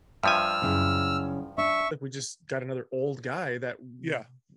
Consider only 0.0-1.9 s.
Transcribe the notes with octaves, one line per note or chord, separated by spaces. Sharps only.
G2 F3 E5 G#5 E6 F6
F#2 C#3 E4
D4 E5 C#6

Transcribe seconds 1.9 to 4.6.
like we just got another old guy that. Yeah.